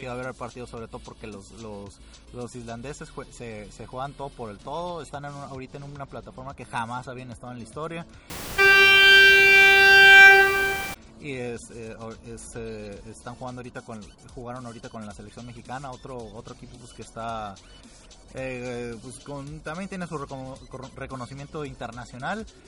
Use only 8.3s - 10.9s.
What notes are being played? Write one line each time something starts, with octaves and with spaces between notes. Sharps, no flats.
G4 G5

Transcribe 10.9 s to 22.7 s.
Y es, eh, eh, están jugando ahorita con, jugaron ahorita con la selección mexicana, otro, otro equipo pues, que está eh, pues con, también tiene su reconocimiento internacional.